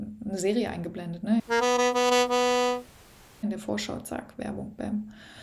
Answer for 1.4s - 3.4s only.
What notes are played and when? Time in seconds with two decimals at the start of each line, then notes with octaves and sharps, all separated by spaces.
1.50 A#3
1.61 B3
1.78 B3
1.94 B3
2.11 B3
2.28 B3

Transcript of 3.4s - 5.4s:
in der Vorschau, zack, Werbung, bam.